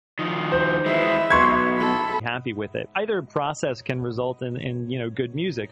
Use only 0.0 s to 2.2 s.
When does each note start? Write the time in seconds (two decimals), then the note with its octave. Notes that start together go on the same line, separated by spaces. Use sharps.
0.19 D#3 F3
0.52 C5
0.86 E3 G#3 B4 E5
1.30 B1 B2 C6 C#6 G#6
1.77 A4 B5